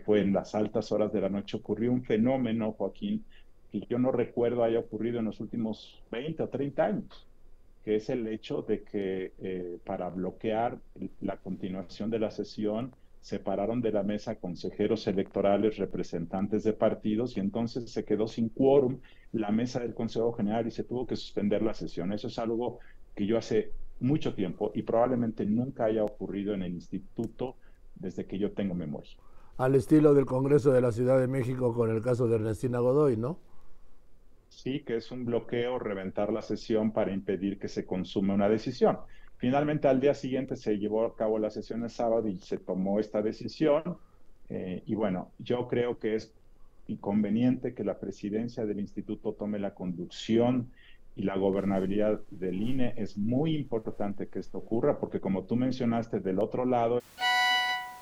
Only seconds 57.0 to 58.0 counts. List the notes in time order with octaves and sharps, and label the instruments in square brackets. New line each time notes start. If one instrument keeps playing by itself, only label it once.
[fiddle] F#5 B5